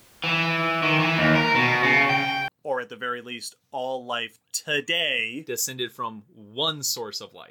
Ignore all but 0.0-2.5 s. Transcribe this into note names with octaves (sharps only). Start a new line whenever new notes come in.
E3
D#3
E3
D#2
A#4
B2
C#3
G5